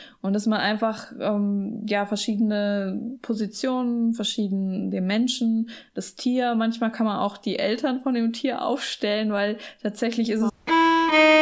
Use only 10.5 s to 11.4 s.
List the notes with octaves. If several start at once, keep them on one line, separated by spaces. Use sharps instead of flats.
E4
D#4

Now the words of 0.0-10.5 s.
Und dass man einfach ähm, ja verschiedene Positionen, verschieden dem Menschen, das Tier, manchmal kann man auch die Eltern von dem Tier aufstellen, weil tatsächlich ist wow.